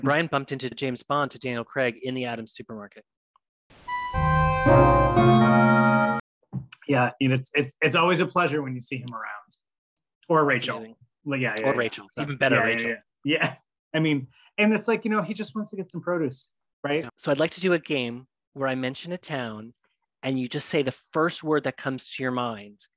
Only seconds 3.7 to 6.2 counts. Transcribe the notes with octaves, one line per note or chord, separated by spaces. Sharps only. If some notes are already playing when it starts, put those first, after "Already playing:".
B5
F#1 D#2 D#3 C5 G5
A#1 A2 C3 C#4 D#4 F4
C3 A3 A#3 F4 C#6 D#6
C#4 A#4 D#5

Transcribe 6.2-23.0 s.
Yeah, and it's it's it's always a pleasure when you see him around, or Rachel. Well, yeah, yeah, or yeah. Rachel, so, even better, yeah, Rachel. Yeah, yeah, I mean, and it's like you know he just wants to get some produce, right? So I'd like to do a game where I mention a town and you just say the first word that comes to your mind,